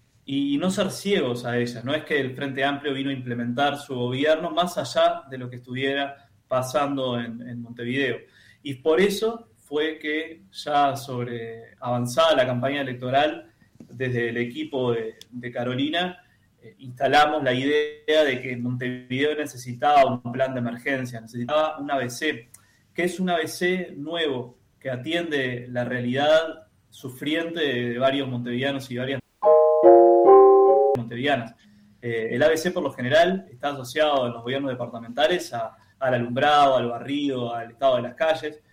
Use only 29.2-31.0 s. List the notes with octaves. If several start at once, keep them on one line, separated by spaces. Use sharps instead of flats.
A#4 D#5 G#5 C6
F4 A#4 C#5 F5 G#5
D#4 G4 C5 G5 C6
G#4 C#5 G5